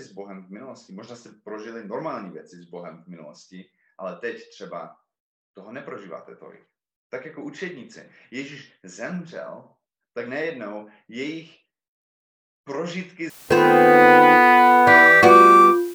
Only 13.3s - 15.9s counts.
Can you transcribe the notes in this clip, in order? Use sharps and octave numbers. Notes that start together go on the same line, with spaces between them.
D#3 B3 C4 F4 A4 B4
E3 G4 D5
G3 B3 F4 F#4 D6 G6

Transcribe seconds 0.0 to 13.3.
s Bohem v minulosti, možná jste prožili normální věci s Bohem v minulosti, ale teď třeba toho neprožíváte tolik. Tak jako učedníci. Ježíš zemřel, tak nejednou jejich prožitky